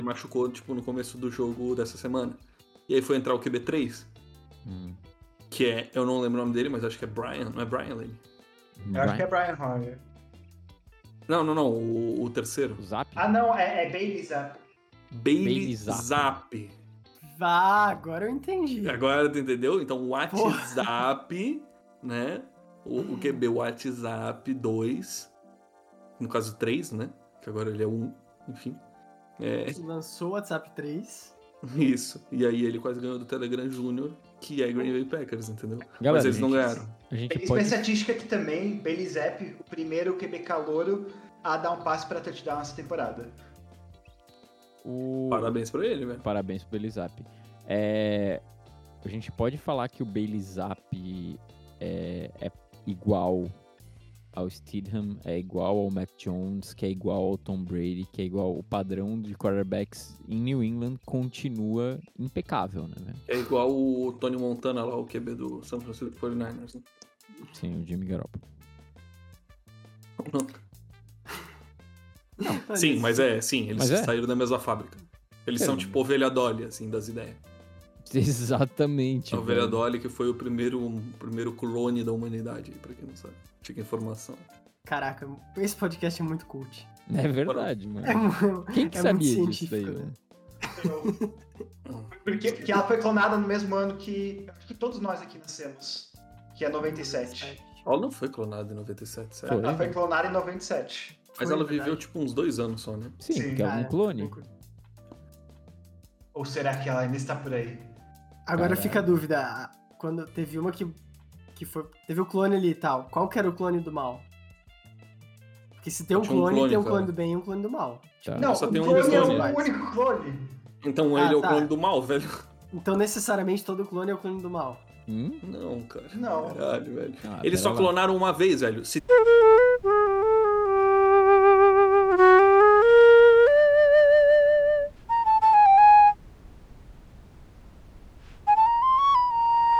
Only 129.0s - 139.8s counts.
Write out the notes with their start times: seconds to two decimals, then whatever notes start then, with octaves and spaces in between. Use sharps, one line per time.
129.09 B4
129.18 A4
129.25 A#4
129.42 A4
129.58 B4
129.84 G4
129.90 G#4
130.07 G4
130.22 A4
130.44 G#4
130.66 G4
132.12 F4
132.17 F#4
132.39 G4
132.60 G#4
132.82 A#4
133.47 D5
135.09 A#5
135.25 A5
135.42 A5
135.54 G#5
135.66 G5
135.78 G#5
138.47 G#5
138.56 A5
138.66 A#5
138.82 C6
138.98 C#6
139.15 B5
139.31 A#5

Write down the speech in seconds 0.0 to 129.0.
machucou, tipo, no começo do jogo dessa semana. E aí foi entrar o QB3, Hum. que é, eu não lembro o nome dele, mas acho que é Brian, não é Brian Lane? Eu acho que é Brian Hoyer. Não, não, não, o, o terceiro. O Zap? Ah, não, é, é Bailey Zapp. Bailey, Bailey Zapp. Zap. Vá, agora eu entendi. Agora tu entendeu? Então o WhatsApp, né? O, o QB WhatsApp 2, no caso 3, né? Que agora ele é 1, enfim. É Lançou o WhatsApp 3. isso. E aí ele quase ganhou do Telegram Júnior, que é Green Bay Packers, entendeu? Galera, Mas eles não gente, ganharam. A gente Tem pode... estatística aqui também, Bailey Zapp, o primeiro QB calouro a dar um passe pra touchdown nessa temporada. O... Parabéns pra ele, velho. Parabéns pro Bailey Zapp. É, A gente pode falar que o Bailey Zapp é, é igual ao Steedham, é igual ao Mac Jones, que é igual ao Tom Brady, que é igual o padrão de quarterbacks em New England continua impecável, né, velho? É igual o Tony Montana lá, o QB do San Francisco 49ers, né? Sim, o Jimmy Garoppolo. Não. Tá Sim, mas é, sim, eles Mas é? saíram da mesma fábrica. Eles É. são tipo ovelha Dolly, assim, das ideias. Exatamente. A ovelha velho. Dolly que foi o primeiro, o primeiro clone da humanidade, pra quem não sabe. Fica informação. Caraca, esse podcast é muito cult. É verdade, mano. É, Quem que é sabia muito disso daí, velho? né? Porque, porque ela foi clonada no mesmo ano que. Que todos nós aqui nascemos. Que é 97. Ela não foi clonada em 97, sério. Ela foi clonada em 97. Mas Foi, ela verdade. viveu tipo uns dois anos só, né? Sim, Sim, porque é um clone. Ou será que ela ainda está por aí? Agora Caralho. fica a dúvida. Quando teve uma que, que foi. Teve o clone ali e tal. Qual que era o clone do mal? Porque se tem um Tinha um clone, clone, tem um cara. clone do bem e um clone do mal. Tá. Não, só tem um clone é clone. o único clone. Então Ah, ele é o tá. clone do mal, velho. Então necessariamente todo clone é o clone do mal. Hum? Não, cara. Não. Caralho, velho. Ah, Eles só lá. clonaram uma vez, velho. Se